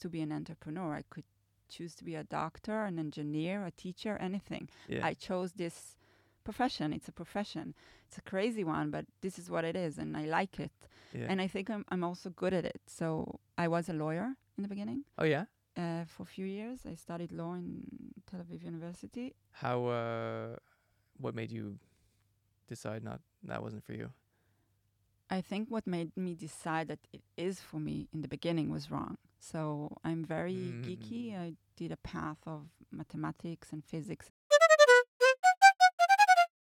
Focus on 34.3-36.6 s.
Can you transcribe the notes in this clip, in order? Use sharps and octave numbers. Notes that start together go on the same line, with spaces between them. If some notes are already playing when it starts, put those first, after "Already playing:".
D5
E5
D#5
D5
B4
B4
C5
F#5
G5
F#5
F5
G5
G#5
F#5
F5